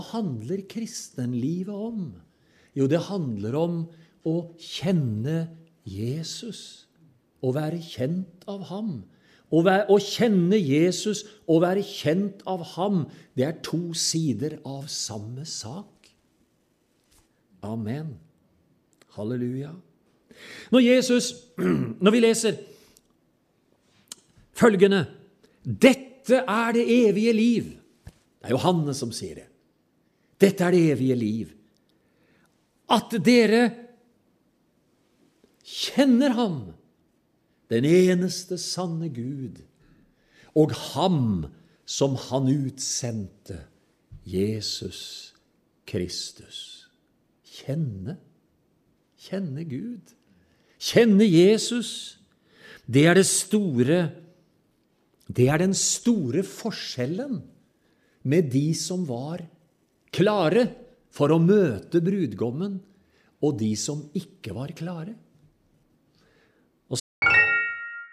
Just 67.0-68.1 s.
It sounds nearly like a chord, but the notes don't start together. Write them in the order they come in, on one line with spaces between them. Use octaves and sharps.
C#7 F6 E7 A#6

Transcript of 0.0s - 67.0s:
handler kristenlivet om? Jo, det handler om å kjenne Jesus. Å være kjent av ham. Å, være, å, kjenne Jesus og være kjent av ham, det er to sider av samme sak. Amen. Halleluja. Når Jesus, når vi leser følgende Dette er det evige liv det er Johannes som sier det. Dette er det evige liv. At dere kjenner Ham, den eneste sanne Gud, og Ham som Han utsendte, Jesus Kristus. Kjenne. Kjenne Gud. Kjenne Jesus. Det er det store Det er den store forskjellen med de som var klare for å møte brudgommen, og de som ikke var klare. Og